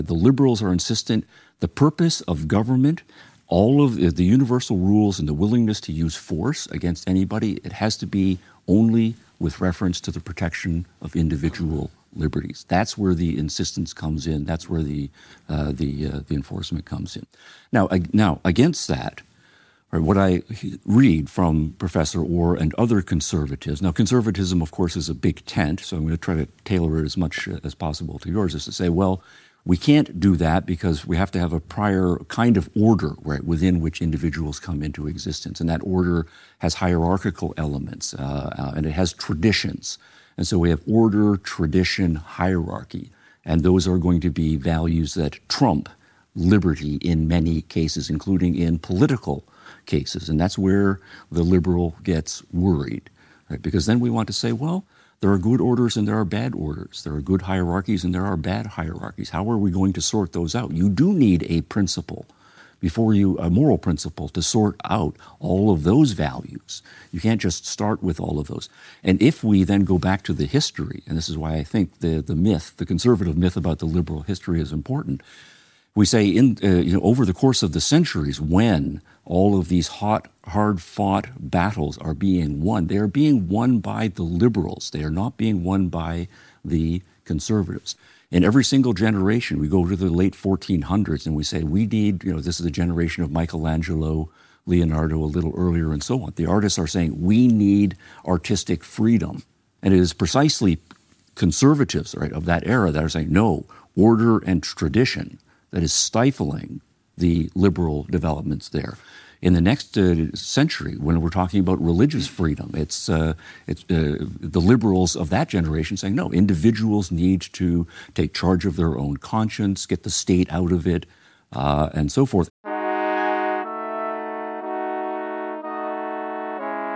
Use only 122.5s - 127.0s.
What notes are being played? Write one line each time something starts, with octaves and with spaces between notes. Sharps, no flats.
G#3 D#4 F#4
G#5
A3 D#4 F#4 E5
A3 D#4 F#4
A3 D#4 F#4 D#5
G#3 C#4 E4 C#5